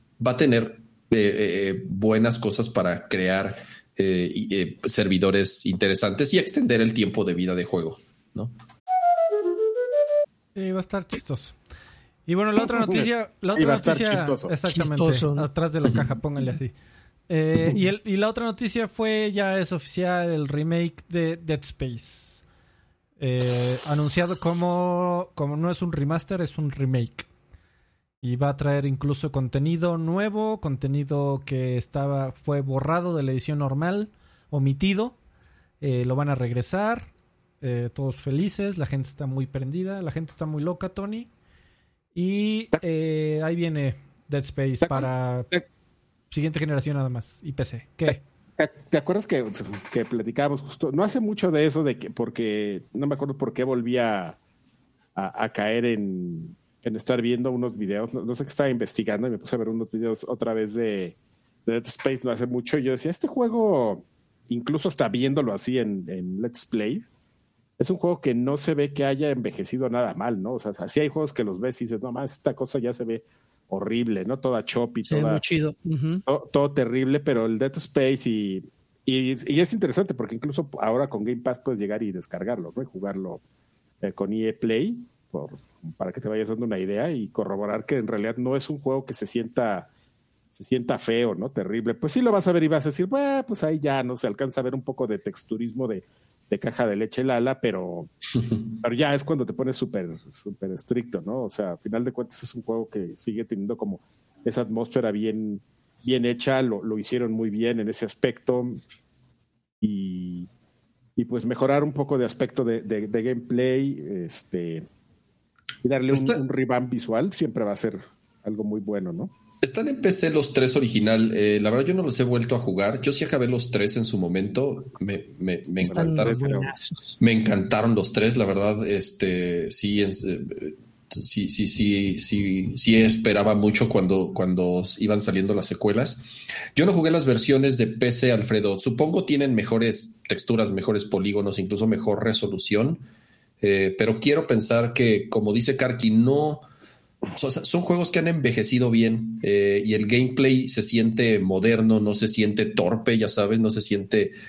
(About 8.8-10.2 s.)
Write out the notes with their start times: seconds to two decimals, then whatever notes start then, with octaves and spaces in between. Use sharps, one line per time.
8.88 F#5
9.01 F5
9.16 E5
9.31 G#4
9.43 F4
9.57 A4
9.75 B4
9.92 D5
10.07 D5